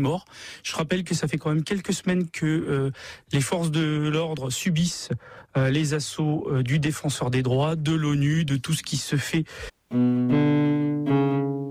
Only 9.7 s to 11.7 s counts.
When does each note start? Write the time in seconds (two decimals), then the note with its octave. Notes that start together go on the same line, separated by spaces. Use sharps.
9.91 B2
10.30 D3
11.06 C#3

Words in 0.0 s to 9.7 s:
morts. Je rappelle que ça fait quand même quelques semaines que euh, les forces de l'ordre subissent euh, les assauts euh, du défenseur des droits, de l'ONU, de tout ce qui se fait